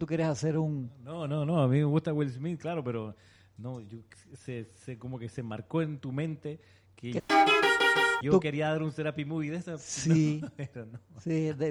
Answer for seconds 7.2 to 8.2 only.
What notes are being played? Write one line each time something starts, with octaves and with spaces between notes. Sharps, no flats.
D#4 G4
E4 G#4
G4 A#4
G4 A#4
G4 A#4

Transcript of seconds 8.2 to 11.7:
yo quería dar un therapy movie de esa. Sí, no, sí